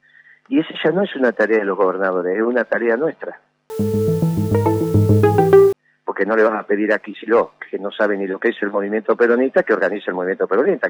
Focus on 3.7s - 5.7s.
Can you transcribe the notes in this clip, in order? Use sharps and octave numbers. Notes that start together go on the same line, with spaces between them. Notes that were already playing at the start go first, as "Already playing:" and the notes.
Already playing: A4
G#2
G#2
E3
E3
G#2
G#2 A#4
E3 A4
E3
G#2
G#2
E3 G#4
E3 G4
G4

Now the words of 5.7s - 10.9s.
porque no le van a pedir a Kicillof, que no sabe ni lo que es el movimiento peronista, que organice el movimiento peronista.